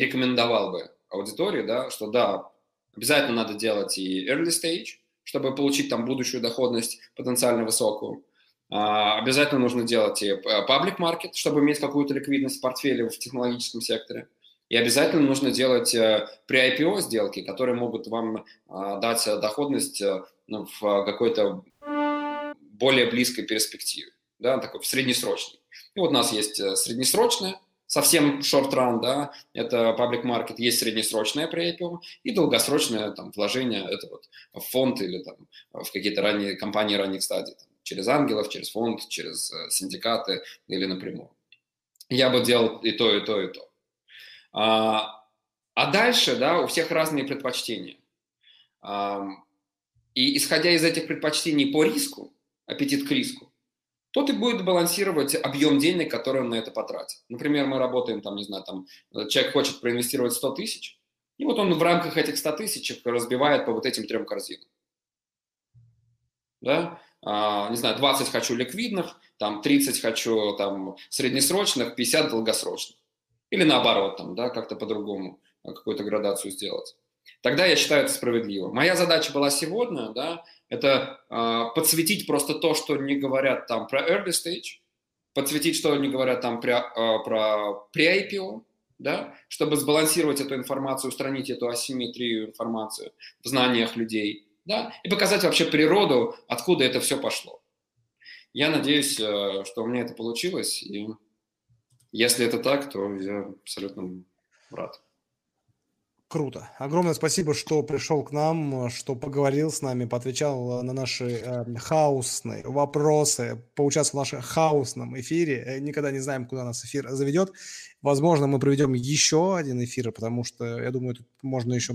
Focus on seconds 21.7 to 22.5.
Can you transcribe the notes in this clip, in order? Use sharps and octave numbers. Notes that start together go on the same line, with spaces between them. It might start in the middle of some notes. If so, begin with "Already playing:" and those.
D4